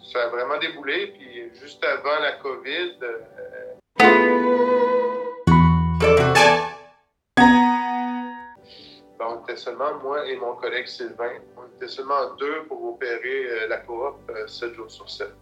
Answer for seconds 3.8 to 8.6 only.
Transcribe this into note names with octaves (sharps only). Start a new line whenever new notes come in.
A3 B3 E4 F4 G#4 B4 F#5
E2 F#4 B5
F3 A4 D5
C3 F#4
E2 A4 D5 G#5 A5
B3 A#5 G#6